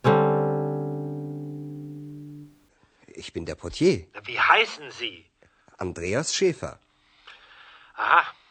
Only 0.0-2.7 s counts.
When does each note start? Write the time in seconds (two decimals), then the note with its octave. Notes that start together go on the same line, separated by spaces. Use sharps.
0.04 D3 G3 C4 C#4